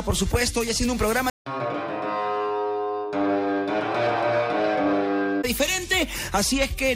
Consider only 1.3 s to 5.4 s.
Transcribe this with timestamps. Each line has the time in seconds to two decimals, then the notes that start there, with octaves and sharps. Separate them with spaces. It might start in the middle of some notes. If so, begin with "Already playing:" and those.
1.46 C3
1.60 A#2
1.70 G#2
1.74 A2
1.88 G#2
2.02 G#2
3.13 G2
3.68 G#2
3.81 A2
3.94 A#2
4.09 A2
4.22 A#2
4.50 G#2
4.77 G2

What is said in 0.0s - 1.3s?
por supuesto, y haciendo un programa